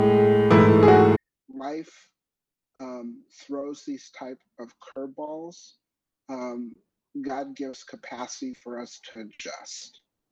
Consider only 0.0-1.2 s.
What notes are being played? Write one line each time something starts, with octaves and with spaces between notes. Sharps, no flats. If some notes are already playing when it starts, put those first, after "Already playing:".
Already playing: A2 G#3
G#2 E3 A3 E4
G#4
F#4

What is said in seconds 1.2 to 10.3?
life um, throws these type of curveballs, um, God gives capacity for us to adjust